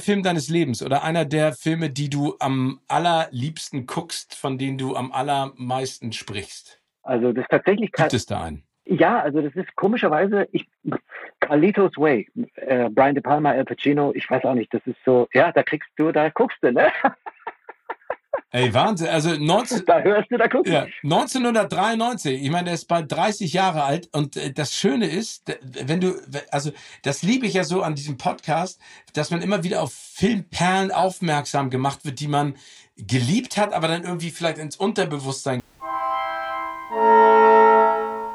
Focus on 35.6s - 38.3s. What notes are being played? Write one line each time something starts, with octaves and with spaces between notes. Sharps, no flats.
E4 G5 C6
A3 C#4 E4 A#5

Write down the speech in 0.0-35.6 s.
Film deines Lebens oder einer der Filme, die du am allerliebsten guckst, von denen du am allermeisten sprichst? Also das ist tatsächlich Gibt es da einen? Ja, also das ist komischerweise, ich, Carlitos Way, äh, Brian De Palma, Al Pacino, ich weiß auch nicht, das ist so, ja, da kriegst du, da guckst du, ne? Ey, Wahnsinn. Also 19, da hörst du, da guckst ja, 1993. Ich meine, der ist bald 30 Jahre alt. Und äh, das Schöne ist, wenn du, also das liebe ich ja so an diesem Podcast, dass man immer wieder auf Filmperlen aufmerksam gemacht wird, die man geliebt hat, aber dann irgendwie vielleicht ins Unterbewusstsein